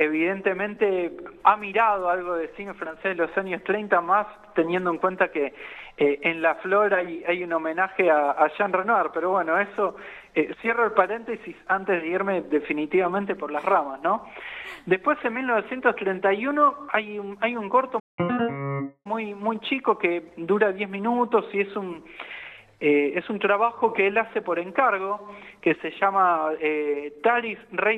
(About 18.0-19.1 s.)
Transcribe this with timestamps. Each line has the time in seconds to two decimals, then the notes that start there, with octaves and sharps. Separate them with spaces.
18.20 F3
18.29 B3
18.39 A#3
18.49 C#3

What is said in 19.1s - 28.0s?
muy, muy chico que dura 10 minutos y es un eh, es un trabajo que él hace por encargo, que se llama eh, Taris, Rey